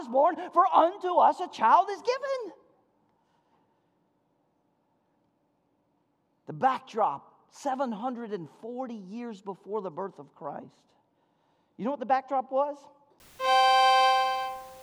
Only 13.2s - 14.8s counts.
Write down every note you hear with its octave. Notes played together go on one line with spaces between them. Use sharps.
C5 G5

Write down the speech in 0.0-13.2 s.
is born, for unto us a child is given. The backdrop 740 years before the birth of Christ. You know what the backdrop was?